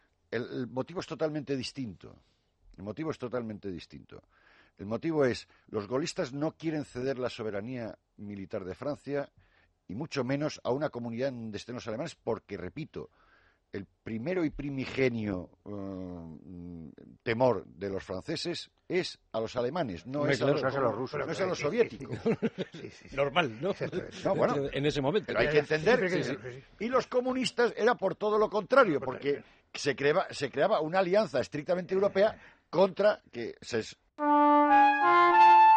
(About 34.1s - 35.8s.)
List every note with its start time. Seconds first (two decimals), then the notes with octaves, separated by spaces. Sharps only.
34.20 D4
34.69 G#5
35.03 F4
35.33 A5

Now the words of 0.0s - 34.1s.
el motivo es totalmente distinto. El motivo es totalmente distinto. El motivo es, los golistas no quieren ceder la soberanía militar de Francia y mucho menos a una comunidad donde estén los alemanes porque, repito, el primero y primigenio eh, temor de los franceses es a los alemanes, no, es, a los, rusos, no es a los soviéticos. Normal, ¿no? no bueno, en ese momento. Pero hay que entender. y los comunistas era por todo lo contrario, porque se creaba, se creaba una alianza estrictamente europea contra que se